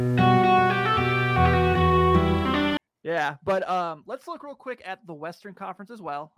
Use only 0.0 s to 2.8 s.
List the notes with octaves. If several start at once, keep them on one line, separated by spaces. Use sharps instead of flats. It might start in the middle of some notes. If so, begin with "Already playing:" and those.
Already playing: B2
G3 F#4
F#4
B2
G4
A4
B2 G4
E2 F#4
G4
F#4
E2 F#4
G3 E4
C4
D4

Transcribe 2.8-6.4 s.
Yeah, but um, let's look real quick at the Western Conference as well.